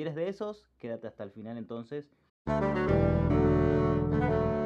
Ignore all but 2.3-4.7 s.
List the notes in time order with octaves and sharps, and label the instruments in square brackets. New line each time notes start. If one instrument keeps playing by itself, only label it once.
[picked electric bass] D2 [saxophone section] A3
[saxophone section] G3
F#3
[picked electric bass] E1 [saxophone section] E3 G3
[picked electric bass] D3 [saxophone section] F#3 A3
[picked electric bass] E1
[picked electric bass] D2 [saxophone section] A3
[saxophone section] B3
F#3 A3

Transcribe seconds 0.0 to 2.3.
eres de esos, quédate hasta el final entonces